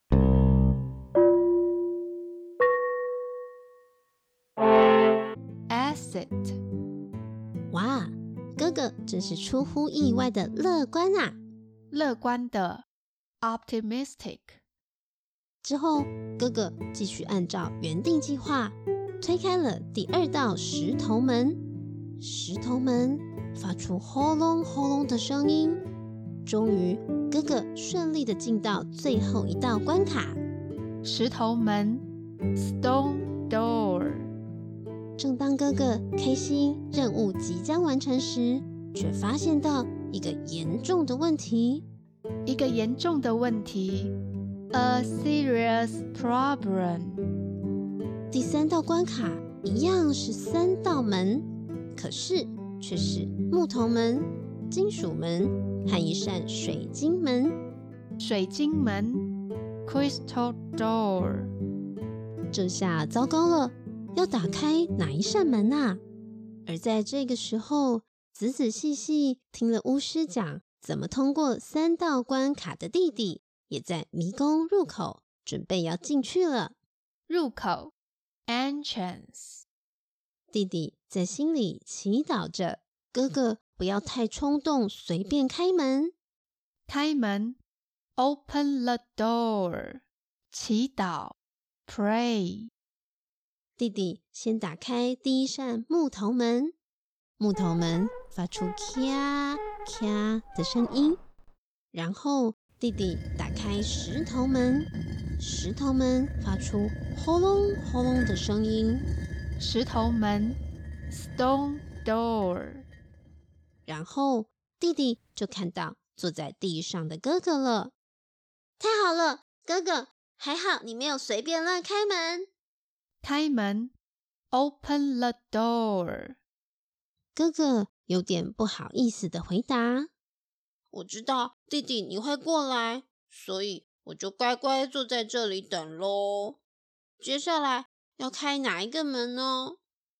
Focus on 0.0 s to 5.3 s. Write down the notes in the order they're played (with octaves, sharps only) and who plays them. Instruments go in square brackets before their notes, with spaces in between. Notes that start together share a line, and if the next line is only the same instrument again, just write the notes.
[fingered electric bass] C2
[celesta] F4 D5
B4 C#6 A#6
[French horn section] C3 A3